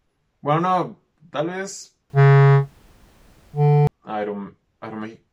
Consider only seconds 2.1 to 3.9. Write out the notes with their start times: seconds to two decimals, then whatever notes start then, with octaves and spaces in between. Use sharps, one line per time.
2.16 C#3
3.56 D3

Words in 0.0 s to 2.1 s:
Bueno, no, tal vez